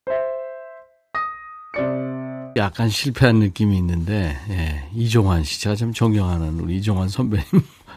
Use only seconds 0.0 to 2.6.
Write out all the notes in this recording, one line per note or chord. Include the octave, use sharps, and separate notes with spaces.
C5 E5
D#6 A#6
C3 D5 C#7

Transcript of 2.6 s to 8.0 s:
약간 실패한 느낌이 있는데, 예, 이종환 씨. 제가 참 존경하는 우리 이종환 선배님